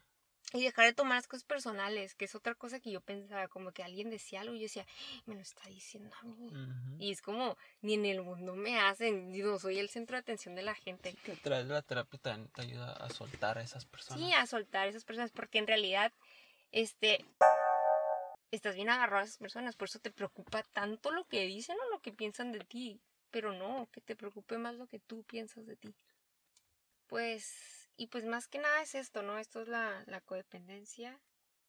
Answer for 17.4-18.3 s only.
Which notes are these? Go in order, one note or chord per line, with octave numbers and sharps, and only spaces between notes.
C#5 D#5 F#5 G5 A5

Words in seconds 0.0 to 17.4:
y dejar de tomar las cosas personales, que es otra cosa que yo pensaba, como que alguien decía algo y yo decía, me lo está diciendo a mí. Y es como, ni en el mundo me hacen, yo soy el centro de atención de la gente. que a través de la terapia te, ayuda a soltar a esas personas. Sí, a soltar a esas personas, porque en realidad, este,